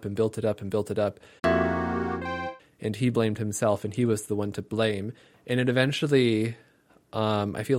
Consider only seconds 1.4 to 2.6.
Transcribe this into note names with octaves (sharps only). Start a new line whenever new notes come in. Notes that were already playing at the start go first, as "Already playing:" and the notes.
F2 A#3 E4 F#4 G4
C5 G5